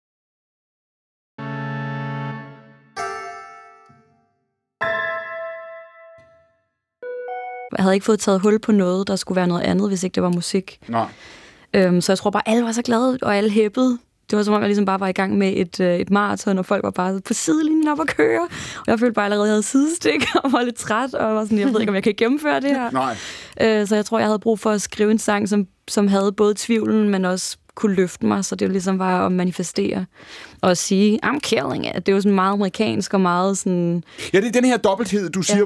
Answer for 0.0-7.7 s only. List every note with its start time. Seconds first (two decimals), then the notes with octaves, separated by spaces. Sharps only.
1.38 C#3 A3
2.97 G4 A4 F5
4.81 E5 C6 G#6 A6
7.03 B4
7.28 F#5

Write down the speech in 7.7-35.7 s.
Jeg havde ikke fået taget hul på noget, der skulle være noget andet, hvis ikke det var musik. Nej. Øhm, så jeg tror bare, alle var så glade, og alle hæppede. Det var som om, jeg ligesom bare var i gang med et, øh, et maraton, og folk var bare på sidelinjen op at køre. Og jeg følte bare allerede, at jeg havde sidestik, og var lidt træt, og var sådan, jeg ved ikke, om jeg kan gennemføre det her. Nej. Øh, så jeg tror, jeg havde brug for at skrive en sang, som, som havde både tvivlen, men også kunne løfte mig, så det jo ligesom var at manifestere og at sige, I'm killing it. Det er jo sådan meget amerikansk og meget sådan... Ja, det er den her dobbelthed, du siger, ja.